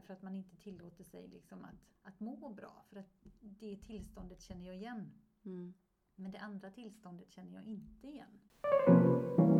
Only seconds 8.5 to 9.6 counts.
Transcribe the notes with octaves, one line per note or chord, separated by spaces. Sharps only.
D5
C#5
C5
C3 F3 A#3 C#4 B4
E3 G3 A#3 C#4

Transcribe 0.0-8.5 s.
För att man inte tillåter sig liksom att, att må bra. För att det tillståndet känner jag igen. Mm. Men det andra tillståndet känner jag inte igen.